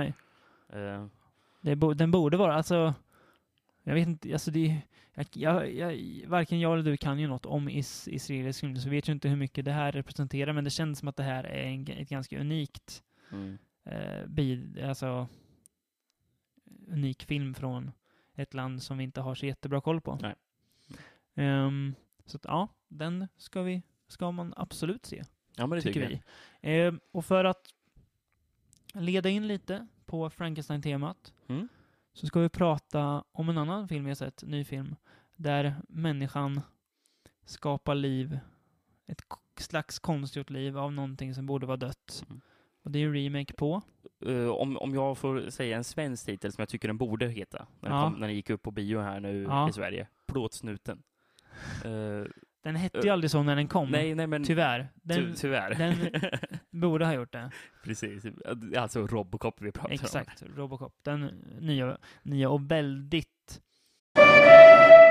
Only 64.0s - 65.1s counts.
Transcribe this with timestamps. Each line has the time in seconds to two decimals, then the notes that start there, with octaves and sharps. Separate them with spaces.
64.17 D5
64.46 E5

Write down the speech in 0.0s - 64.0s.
mig. Eh, Det bo, den borde vara, alltså... Jag vet inte, alltså det... Jag, jag, jag, varken jag eller du kan ju något om is, israelisk film, så vet ju inte hur mycket det här representerar, men det känns som att det här är en, ett ganska unikt mm. eh, bid, alltså unik film från ett land som vi inte har så jättebra koll på. Nej. Ehm, så att, ja, den ska vi, ska man absolut se, Ja, men det tycker tycker, vi. Ehm, och för att leda in lite på Frankenstein-temat Mm. Så ska vi prata om en annan film har sett, ny film, där människan skapar liv, ett slags konstgjort liv av någonting som borde vara dött. Mm. Och det är en remake på. Eh, om, om jag får säga en svensk titel som jag tycker den borde heta, när den, Ja. kom, när den gick upp på bio här nu Ja. i Sverige. Plåtsnuten. Eh, Den hette ju aldrig så när den kom. nej, nej, men Tyvärr. Den ty, tyvärr. den- borde ha gjort det. Precis. Alltså Robocop vi pratar om. Exakt. Robocop. Den nya, nya och väldigt,